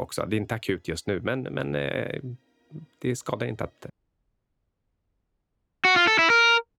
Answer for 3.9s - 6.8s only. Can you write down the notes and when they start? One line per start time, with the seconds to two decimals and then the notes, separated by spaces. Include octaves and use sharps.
5.85 F#4
5.96 F4
6.07 A4
6.19 E4
6.30 A#4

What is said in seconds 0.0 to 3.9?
också. Det är inte akut just nu, men, men eh, det skadar inte att